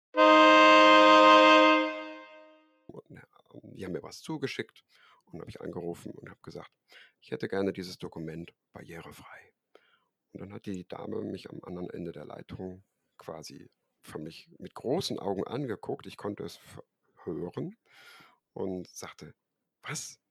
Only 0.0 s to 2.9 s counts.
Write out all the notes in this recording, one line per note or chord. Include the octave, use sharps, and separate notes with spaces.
D#4 C5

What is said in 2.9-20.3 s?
und ähm, die haben mir was zugeschickt und habe ich angerufen und habe gesagt, ich hätte gerne dieses Dokument barrierefrei. Und dann hat die Dame mich am anderen Ende der Leitung quasi für mich mit großen Augen angeguckt. Ich konnte es hören und sagte, was?